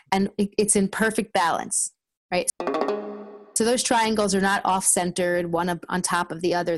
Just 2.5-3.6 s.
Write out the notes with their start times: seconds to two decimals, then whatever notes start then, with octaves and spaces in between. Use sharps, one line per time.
2.60 F3
2.67 C#3
2.74 D#3
2.81 C#3
2.88 G#3